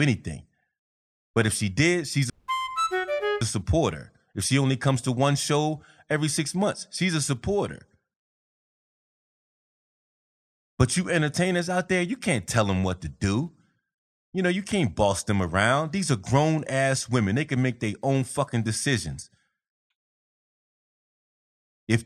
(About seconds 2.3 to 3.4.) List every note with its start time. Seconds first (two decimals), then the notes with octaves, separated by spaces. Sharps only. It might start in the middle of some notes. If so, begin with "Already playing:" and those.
2.48 C6
2.76 E6
2.91 F#4
3.08 D5
3.21 G#4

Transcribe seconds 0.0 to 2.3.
anything. But if she did, she's